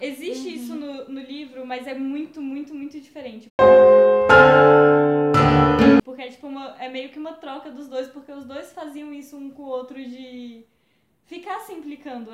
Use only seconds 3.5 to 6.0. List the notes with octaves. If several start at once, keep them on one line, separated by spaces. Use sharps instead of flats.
G#3 F#4 C5
D3 C4 A4 C5 G#5 F6
D#2 D3 B3 B4 E6
A3 A#3 C#4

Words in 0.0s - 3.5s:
Existe Uhum. isso no, no livro, mas é muito, muito, muito diferente.